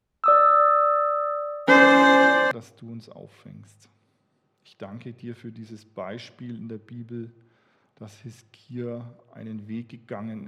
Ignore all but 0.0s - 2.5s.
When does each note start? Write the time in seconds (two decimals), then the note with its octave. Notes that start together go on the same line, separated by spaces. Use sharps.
0.24 D5 D#6 E6
1.68 C#4 C5 D5 C7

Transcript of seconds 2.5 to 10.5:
dass du uns auffängst. Ich danke dir für dieses Beispiel in der Bibel, dass Hiskia einen Weg gegangen